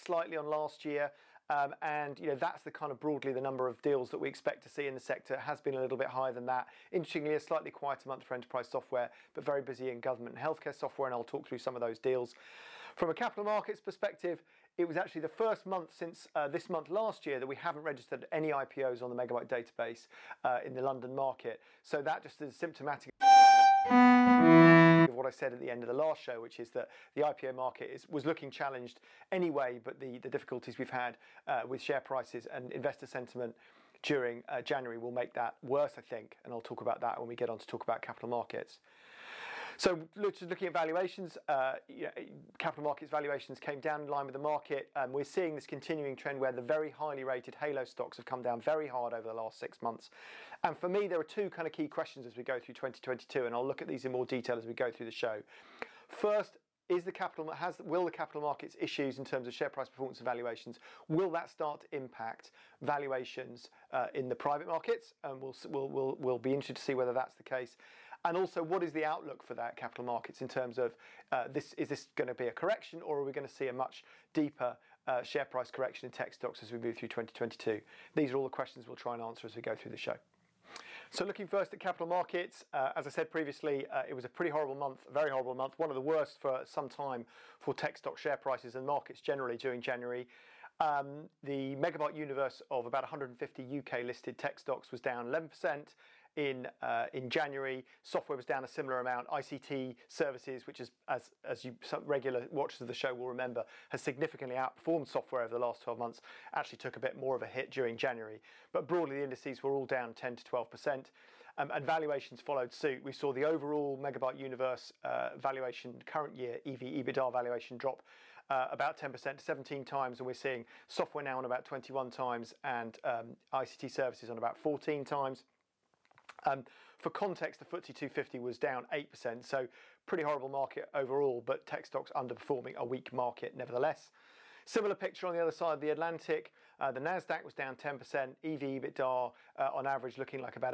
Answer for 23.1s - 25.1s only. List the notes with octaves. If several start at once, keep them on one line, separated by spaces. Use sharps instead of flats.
G5
B3
E3